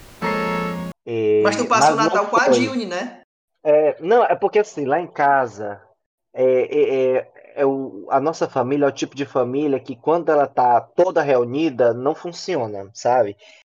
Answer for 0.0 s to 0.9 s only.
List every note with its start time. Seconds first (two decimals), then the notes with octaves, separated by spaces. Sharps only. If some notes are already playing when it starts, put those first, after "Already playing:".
0.22 F2 F3 G#3 A#3 A4 C#5 A#5 C7